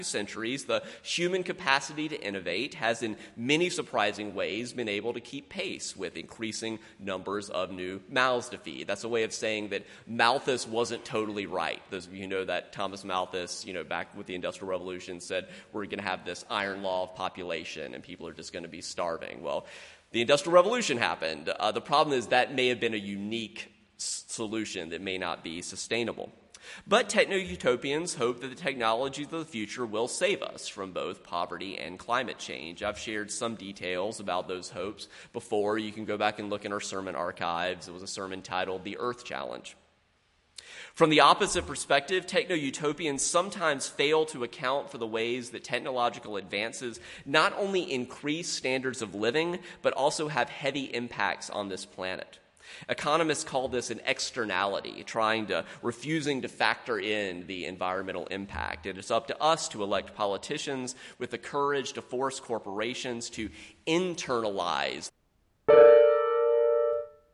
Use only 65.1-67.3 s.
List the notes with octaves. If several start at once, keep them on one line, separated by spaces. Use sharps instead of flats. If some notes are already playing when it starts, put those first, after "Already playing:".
A4 A#4 D5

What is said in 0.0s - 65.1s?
centuries, the human capacity to innovate has in many surprising ways been able to keep pace with increasing numbers of new mouths to feed. That's a way of saying that Malthus wasn't totally right. Those of you who know that Thomas Malthus, you know, back with the Industrial Revolution said we're going to have this iron law of population and people are just going to be starving. Well, the Industrial Revolution happened. Uh, the problem is that may have been a unique solution that may not be sustainable. But techno utopians hope that the technologies of the future will save us from both poverty and climate change. I've shared some details about those hopes before. You can go back and look in our sermon archives. It was a sermon titled The Earth Challenge. From the opposite perspective, techno utopians sometimes fail to account for the ways that technological advances not only increase standards of living, but also have heavy impacts on this planet. Economists call this an externality, trying to, refusing to factor in the environmental impact. And it's up to us to elect politicians with the courage to force corporations to internalize